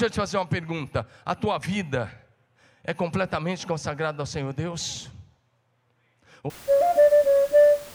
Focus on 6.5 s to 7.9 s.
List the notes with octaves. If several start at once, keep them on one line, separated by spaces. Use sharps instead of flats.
C#5
F5
D5
D5
C#5
D5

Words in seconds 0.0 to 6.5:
eu te fazer uma pergunta: a tua vida é completamente consagrada ao Senhor Deus? Ou